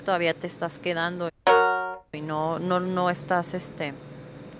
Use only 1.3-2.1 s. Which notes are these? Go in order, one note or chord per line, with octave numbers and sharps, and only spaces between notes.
F#3 F#4 A#4